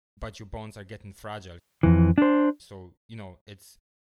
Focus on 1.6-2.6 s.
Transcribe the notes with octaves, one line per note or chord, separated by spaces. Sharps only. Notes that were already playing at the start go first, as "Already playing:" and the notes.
F2 E3
D4 C5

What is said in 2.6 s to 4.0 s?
So you know, it's